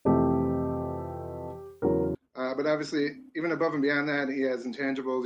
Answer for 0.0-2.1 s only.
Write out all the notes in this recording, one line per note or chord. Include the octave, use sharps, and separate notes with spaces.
F2 C3 E3 A3 C4 G4
E2 C#3 F#3 A#4